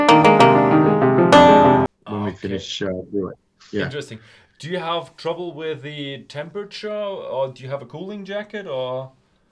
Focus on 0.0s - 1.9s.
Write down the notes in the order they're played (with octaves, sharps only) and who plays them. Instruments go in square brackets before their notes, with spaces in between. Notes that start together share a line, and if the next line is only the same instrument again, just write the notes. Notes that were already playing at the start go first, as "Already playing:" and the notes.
Already playing: [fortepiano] D4
[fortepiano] D#3 [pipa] A#3
[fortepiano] G#3 [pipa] A#3
[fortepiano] C3 [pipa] A#3
[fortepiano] D4
D#3
G#3
C3
F3
[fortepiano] F2 [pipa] D4
[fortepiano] G#3
C3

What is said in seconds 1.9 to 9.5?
when okay. we finish uh, it. Yeah. Interesting. Do you have trouble with the temperature, or do you have a cooling jacket, or?